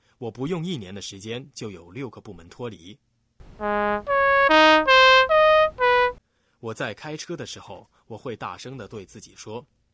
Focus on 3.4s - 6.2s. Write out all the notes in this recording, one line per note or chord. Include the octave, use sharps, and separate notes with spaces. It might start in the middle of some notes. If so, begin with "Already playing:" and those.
G#3
C#5
D#4
C5
D#5
B4